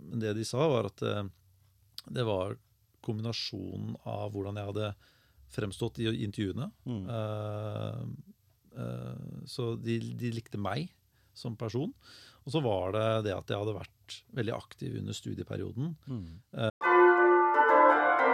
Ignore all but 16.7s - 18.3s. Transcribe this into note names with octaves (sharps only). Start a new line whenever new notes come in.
F4 B4 A5 D6
D5
D4 A4 B4
D4 E4 C5 G#5
D5 F5 F#5 G#5
C4 A#4 G5 B5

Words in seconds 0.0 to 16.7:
det de sa, var at det var kombinasjonen av hvordan jeg hadde fremstått i intervjuene. Mm. Så de, de, likte meg som person. Og så var det det at jeg hadde vært veldig aktiv under studieperioden. Mm.